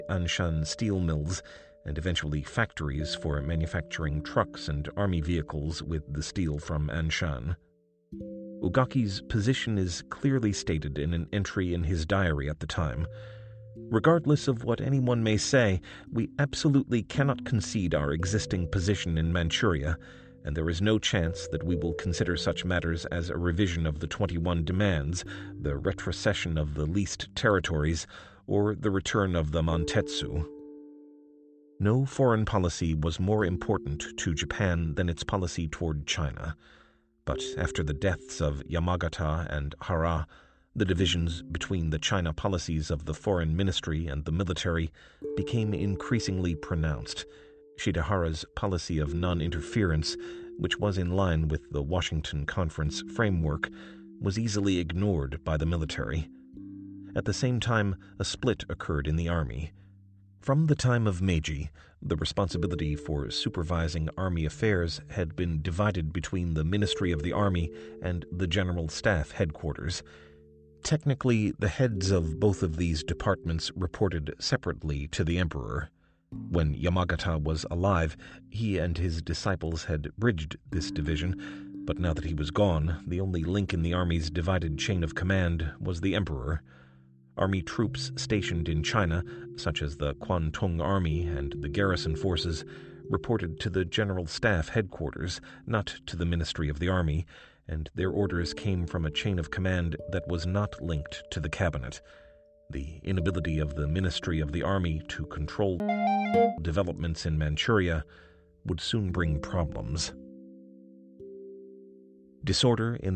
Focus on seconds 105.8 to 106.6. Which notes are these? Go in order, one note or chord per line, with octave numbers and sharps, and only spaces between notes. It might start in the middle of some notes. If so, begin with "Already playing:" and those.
Already playing: G#3
F5
G5
F5
A#3